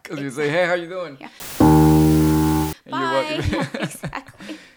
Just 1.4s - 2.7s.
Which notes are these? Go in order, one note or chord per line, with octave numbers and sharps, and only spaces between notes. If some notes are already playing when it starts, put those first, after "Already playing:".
D#2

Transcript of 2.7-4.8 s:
And you walk Bye. Yeah, exactly.